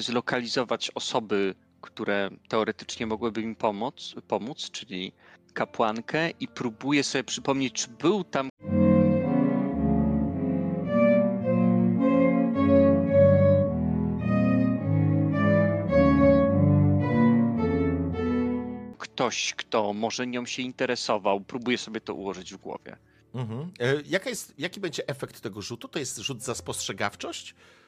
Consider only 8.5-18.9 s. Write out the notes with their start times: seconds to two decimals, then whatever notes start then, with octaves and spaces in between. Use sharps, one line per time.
8.63 F#2 D#3 G3 A#3 C5
9.19 C#3 E3 G3 B3
9.75 D2 C#3 F3 G#3
10.31 F#2 C#3 E3 G#3 C4
10.86 B2 G3 A#3 D5
11.42 A#2 F#3 A#3 C5
11.98 C#3 F3 A#3 C#4 C5
12.54 F#2 C#3 E3 A3 C#4 C#5
13.09 G2 D3 F#3 C#5
13.66 E2 B2 G#3
14.22 A#2 G3 C4 D#5
14.77 G#2 D#3 G#3 C#4
15.33 G#2 E3 G#3 D5
15.89 D#2 C#3 F#3 A3 C#4 C#5
16.46 G2 D3 F3
17.00 A#2 F#3 A#3 C#4 B4
17.56 F2 C#3 E3 A4
18.12 B2 G#3 B3 A4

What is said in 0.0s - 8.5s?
zlokalizować osoby, które teoretycznie mogłyby mi pomóc, pomóc czyli kapłankę i próbuję sobie przypomnieć, czy był tam